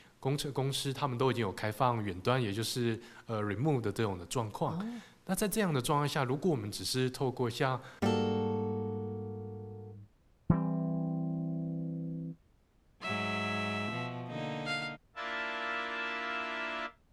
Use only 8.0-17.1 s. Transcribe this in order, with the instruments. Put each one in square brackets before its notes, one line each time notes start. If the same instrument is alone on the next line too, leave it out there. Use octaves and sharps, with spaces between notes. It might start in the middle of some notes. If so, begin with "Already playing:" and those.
[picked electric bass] G#2 G3 [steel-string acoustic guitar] A#3 F#4 A4
[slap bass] E3 G3 C4
[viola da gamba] G#2 F#3 [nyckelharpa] E5
[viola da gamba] B2 F3
D3 A#3 D#4
[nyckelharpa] F5
[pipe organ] A#3 D4 E4 F4 E5 A5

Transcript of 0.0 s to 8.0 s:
工程公司他们都已经有开放远端，也就是呃 remove 的这种的状况。那在这样的状况下，如果我们只是透过像